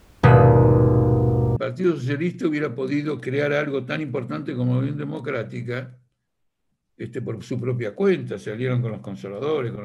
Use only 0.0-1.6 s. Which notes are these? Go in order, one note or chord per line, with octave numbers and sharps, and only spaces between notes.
D#1 G#1 B2 B6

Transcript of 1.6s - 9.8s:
Partido Socialista hubiera podido crear algo tan importante como la Unión Democrática este, por su propia cuenta. Se salieron con los conservadores, con